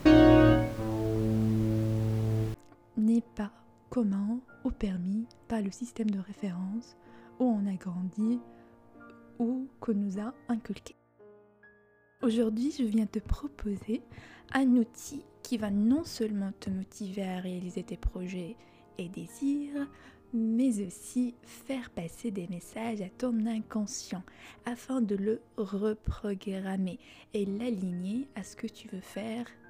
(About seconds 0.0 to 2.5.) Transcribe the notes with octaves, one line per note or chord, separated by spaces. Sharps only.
A1 A#2 D#4 C#5 F#5
A2